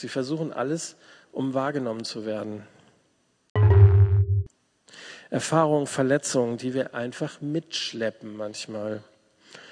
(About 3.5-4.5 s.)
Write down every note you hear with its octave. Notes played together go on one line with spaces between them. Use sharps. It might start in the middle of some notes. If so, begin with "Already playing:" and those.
G#2
F2
G2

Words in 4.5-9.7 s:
Erfahrungen, Verletzungen, die wir einfach mitschleppen manchmal.